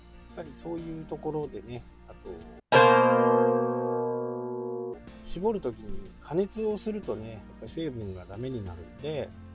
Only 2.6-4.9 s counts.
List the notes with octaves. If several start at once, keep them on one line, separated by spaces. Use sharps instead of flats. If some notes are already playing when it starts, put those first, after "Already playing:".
B2 A#3 C5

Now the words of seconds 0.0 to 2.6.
っぱりそういうところでね、あと、